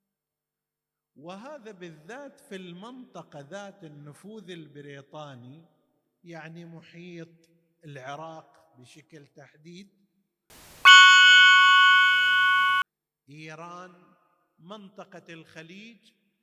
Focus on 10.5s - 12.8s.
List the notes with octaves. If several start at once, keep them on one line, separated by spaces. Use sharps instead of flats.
C#6 F#6 C#7 F#7 G7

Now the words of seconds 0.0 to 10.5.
وهذا بالذات في المنطقة ذات النفوذ البريطاني يعني محيط العراق بشكل تحديد